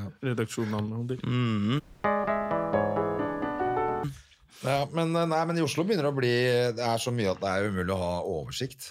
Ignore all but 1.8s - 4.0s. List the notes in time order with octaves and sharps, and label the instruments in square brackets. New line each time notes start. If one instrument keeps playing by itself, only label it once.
[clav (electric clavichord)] G#3 [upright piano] D5
[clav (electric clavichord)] G#3 [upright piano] E5
[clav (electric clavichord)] E3 [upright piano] D5
[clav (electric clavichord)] G#2 [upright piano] C#5
[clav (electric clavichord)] E3 [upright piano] G#4
[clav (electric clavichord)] G#3 [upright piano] D4
[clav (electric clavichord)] B3 [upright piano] D4
[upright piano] F#4
[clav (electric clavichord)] B2
[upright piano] A4
[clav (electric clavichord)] G#3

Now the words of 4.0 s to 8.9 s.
Ja, men, eh, nei, men i Oslo begynner det å bli Det er så mye at det er umulig å ha oversikt.